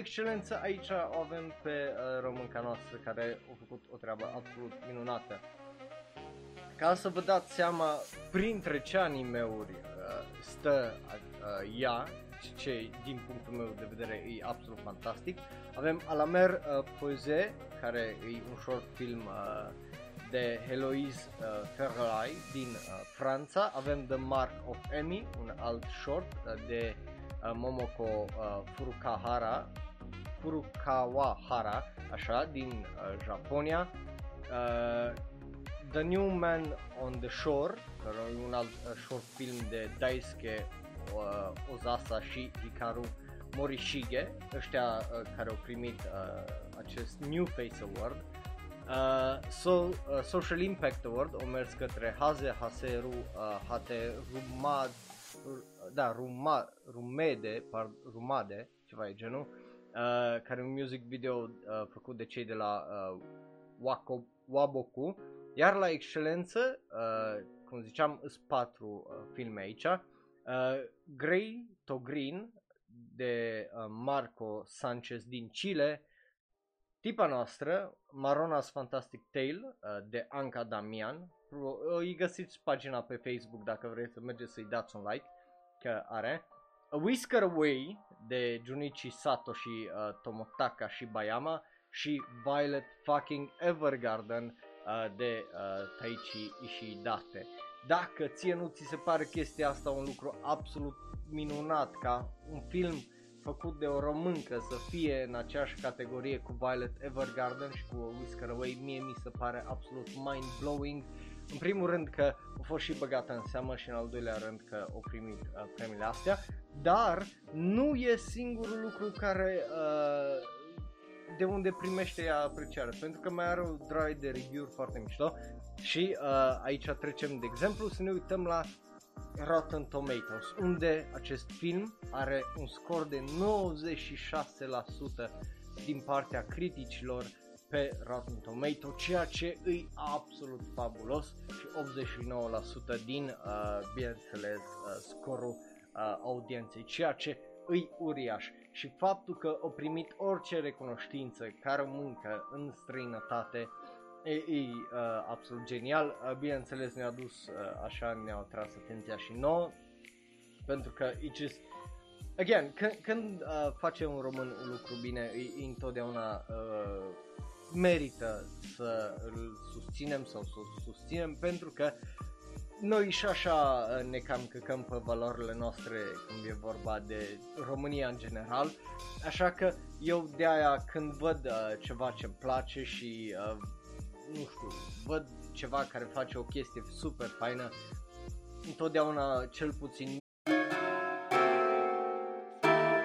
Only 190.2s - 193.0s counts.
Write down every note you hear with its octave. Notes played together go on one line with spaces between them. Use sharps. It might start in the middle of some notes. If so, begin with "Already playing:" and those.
D#4 F4 C#5
F#2 A#2 F#3 F4
A3 A#3 C4 C#4 F#4 G4
D#3 A3 A#3 E4 G4